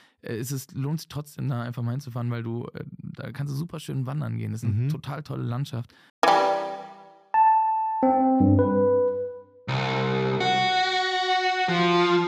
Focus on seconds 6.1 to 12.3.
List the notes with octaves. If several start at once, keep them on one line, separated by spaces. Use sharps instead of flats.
E3 G3
A5
C4
G2
B4
C2
F#4
F3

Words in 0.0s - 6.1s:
äh, es ist, lohnt sich trotzdem, da einfach mal hinzufahren, weil du, äh, da kannst du super schön wandern gehen. Das ist eine Mhm. total tolle Landschaft.